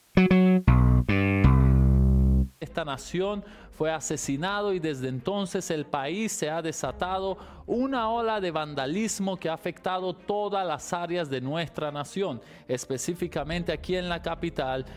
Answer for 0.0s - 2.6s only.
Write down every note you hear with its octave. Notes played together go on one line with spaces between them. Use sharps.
F#3
F#3
B1
G2
C2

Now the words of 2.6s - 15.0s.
esta nación fue asesinado y desde entonces el país se ha desatado una ola de vandalismo que ha afectado todas las áreas de nuestra nación, específicamente aquí en la capital,